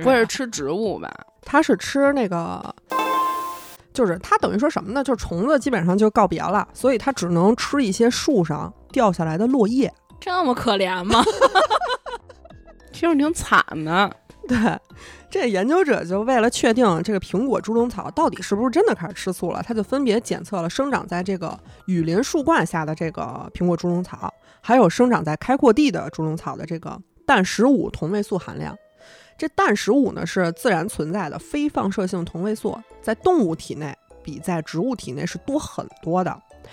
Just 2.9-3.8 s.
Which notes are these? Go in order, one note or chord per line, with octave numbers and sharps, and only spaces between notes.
C5
A4
C5
F4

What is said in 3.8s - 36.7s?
就是它等于说什么呢？就是虫子基本上就告别了，所以它只能吃一些树上掉下来的落叶。这么可怜吗？听着挺惨的。对，这研究者就为了确定这个苹果猪笼草到底是不是真的开始吃素了，他就分别检测了生长在这个雨林树冠下的这个苹果猪笼草，还有生长在开阔地的猪笼草的这个氮十五同位素含量。这氮十五呢是自然存在的非放射性同位素，在动物体内比在植物体内是多很多的。